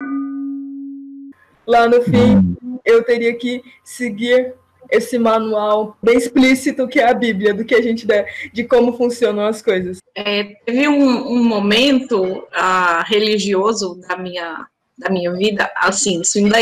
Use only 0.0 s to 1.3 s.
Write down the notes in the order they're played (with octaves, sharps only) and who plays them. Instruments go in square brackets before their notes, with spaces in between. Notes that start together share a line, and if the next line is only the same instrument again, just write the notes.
[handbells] C#4